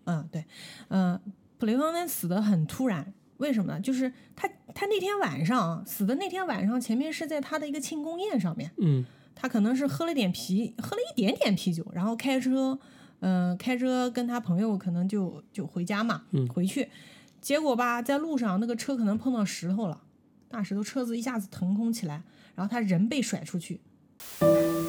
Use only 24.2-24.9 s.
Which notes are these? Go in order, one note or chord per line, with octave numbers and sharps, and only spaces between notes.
E3 D5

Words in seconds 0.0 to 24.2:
嗯，对，呃、普雷方丹死的很突然，为什么呢？就是他他那天晚上啊死的那天晚上，前面是在他的一个庆功宴上面，嗯他可能是喝了点啤，喝了一点点啤酒，然后开车，嗯、开车跟他朋友可能就就回家嘛，嗯回去，结果吧，在路上那个车可能碰到石头了，大石头，车子一下子腾空起来，然后他人被甩出去，